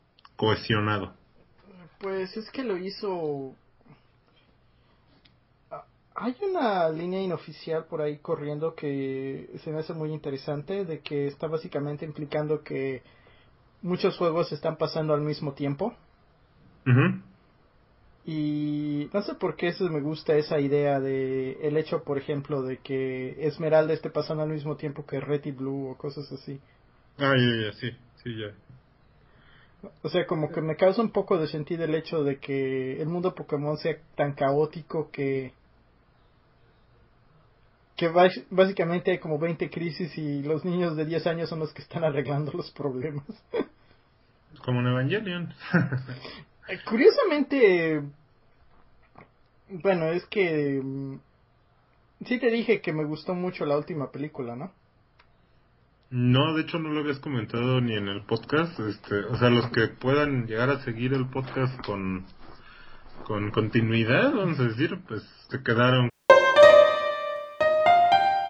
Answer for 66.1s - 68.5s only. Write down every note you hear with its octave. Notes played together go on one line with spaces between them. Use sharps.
C5
D5
D#5
D5
D#5
F5
G5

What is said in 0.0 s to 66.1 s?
cohesionado. Pues es que lo hizo... Ah, hay una línea inoficial por ahí corriendo que se me hace muy interesante, de que está básicamente implicando que muchos juegos están pasando al mismo tiempo. Y no sé por qué eso me gusta esa idea de el hecho, por ejemplo, de que Esmeralda esté pasando al mismo tiempo que Red y Blue o cosas así. Ah, ya, ya, sí, sí, ya. O sea, como que me causa un poco de sentido el hecho de que el mundo Pokémon sea tan caótico que que básicamente hay como 20 crisis y los niños de 10 años son los que están arreglando los problemas. Como en Evangelion. Curiosamente, bueno, es que mm, sí te dije que me gustó mucho la última película, ¿no? No, de hecho no lo habías comentado ni en el podcast. Este, o sea, los que puedan llegar a seguir el podcast con, con continuidad, vamos a decir, pues se quedaron